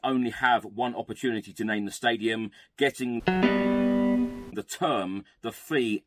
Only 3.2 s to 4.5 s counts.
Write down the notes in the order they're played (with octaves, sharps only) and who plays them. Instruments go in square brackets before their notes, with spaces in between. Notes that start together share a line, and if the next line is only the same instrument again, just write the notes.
[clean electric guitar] F#3
[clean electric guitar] G3 [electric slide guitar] B3 D#5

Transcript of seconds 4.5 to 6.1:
the term, the fee,